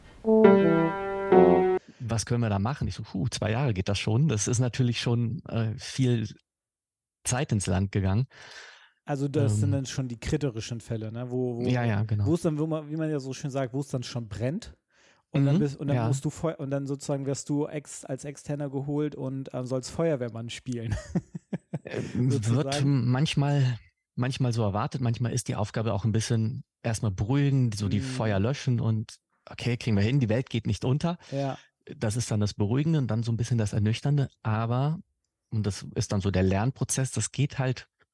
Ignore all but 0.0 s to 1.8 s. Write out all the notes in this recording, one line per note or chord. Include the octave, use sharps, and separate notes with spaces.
A3
G3
E3
F2 F#3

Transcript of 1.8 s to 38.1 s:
Was können wir da machen? Ich so, puh, zwei Jahre geht das schon. Das ist natürlich schon äh, viel Zeit ins Land gegangen. Also das ähm, sind dann schon die kriterischen Fälle, ne? Wo, wo, ja, ja, genau. Wo es dann, wo man, wie man ja so schön sagt, wo es dann schon brennt. Und mhm, dann bist, und dann ja. musst du und dann sozusagen wirst du ex, als Externer geholt und äh, sollst Feuerwehrmann spielen. Äh, wird manchmal, manchmal so erwartet, manchmal ist die Aufgabe auch ein bisschen erstmal beruhigen, so die mhm. Feuer löschen und okay, kriegen wir hin, die Welt geht nicht unter. Ja. Das ist dann das Beruhigende und dann so ein bisschen das Ernüchternde, aber, und das ist dann so der Lernprozess, das geht halt